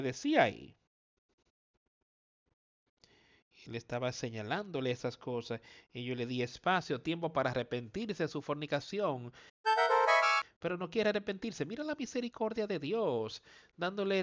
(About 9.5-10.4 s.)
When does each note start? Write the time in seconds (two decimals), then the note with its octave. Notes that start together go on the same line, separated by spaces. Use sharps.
9.66 A4 A5 G6
9.77 A#4 E5 F#5 G6
9.89 A4 A#4 C5
10.07 D#5 E5 G#5 B5 C#6
10.22 G#5 C#6 D6 E6 F6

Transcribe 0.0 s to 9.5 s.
decía ahí le estaba señalándole esas cosas y yo le di espacio, tiempo para arrepentirse de su fornicación,